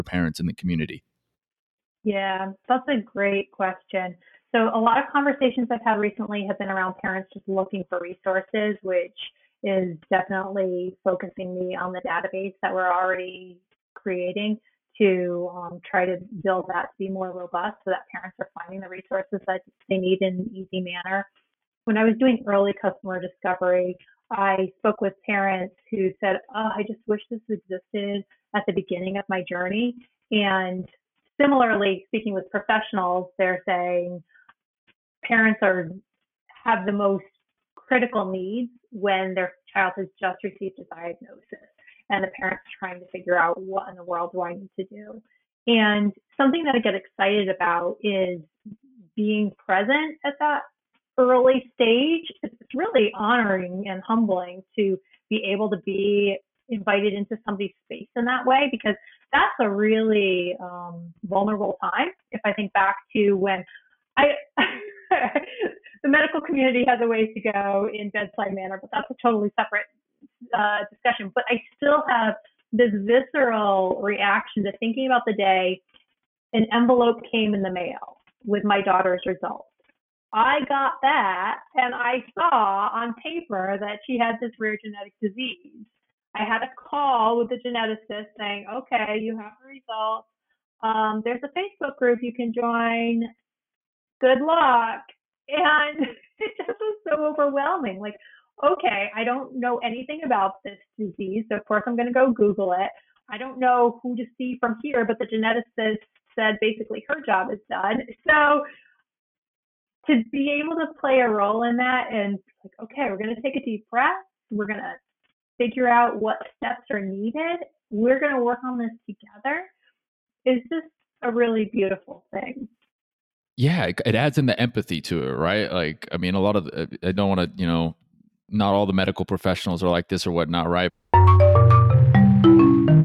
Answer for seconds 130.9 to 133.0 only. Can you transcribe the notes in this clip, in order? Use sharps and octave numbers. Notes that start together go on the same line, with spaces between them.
F#2
C#6
D5
A#2
D6
C3
G3
E4
C#4
D#3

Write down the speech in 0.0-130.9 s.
parents in the community? Yeah, that's a great question. So, a lot of conversations I've had recently have been around parents just looking for resources, which is definitely focusing me on the database that we're already creating to um, try to build that to be more robust so that parents are finding the resources that they need in an easy manner. When I was doing early customer discovery, I spoke with parents who said, Oh, I just wish this existed at the beginning of my journey. And similarly, speaking with professionals, they're saying parents are have the most critical needs when their child has just received a diagnosis and the parents trying to figure out what in the world do I need to do. And something that I get excited about is being present at that early stage. It's really honoring and humbling to be able to be invited into somebody's space in that way because that's a really um, vulnerable time. If I think back to when I, the medical community has a ways to go in bedside manner, but that's a totally separate uh, discussion. But I still have this visceral reaction to thinking about the day an envelope came in the mail with my daughter's results. I got that and I saw on paper that she had this rare genetic disease. I had a call with the geneticist saying, okay, you have the results. Um, there's a Facebook group you can join. Good luck. And it just was so overwhelming. Like, okay, I don't know anything about this disease. So, of course, I'm going to go Google it. I don't know who to see from here, but the geneticist said basically her job is done. So, to be able to play a role in that and like, okay, we're going to take a deep breath. We're going to figure out what steps are needed. We're going to work on this together is just a really beautiful thing. Yeah, it adds in the empathy to it, right? Like, I mean, a lot of, uh, I don't want to, you know, not all the medical professionals are like this or whatnot, right?